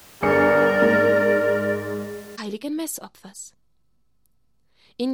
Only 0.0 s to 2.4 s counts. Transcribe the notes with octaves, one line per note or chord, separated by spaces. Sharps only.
G1 G#4 A#4 D5 C#7
G#2